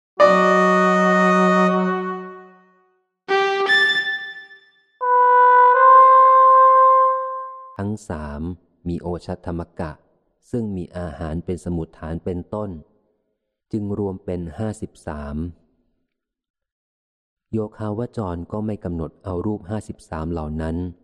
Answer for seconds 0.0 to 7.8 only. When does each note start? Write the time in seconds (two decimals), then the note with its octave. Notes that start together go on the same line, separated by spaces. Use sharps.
0.20 F#3 F#4 D5 D#5
3.29 G4
3.68 A6
5.02 B4
5.75 C5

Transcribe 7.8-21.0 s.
ทั้งสามมีโอชธรรมกะซึ่งมีอาหารเป็นสมุดฐานเป็นต้นจึงรวมเป็นห้าสิบสามโยคาวจรก็ไม่กำหนดเอารูปห้าสิบสามเหล่านั้น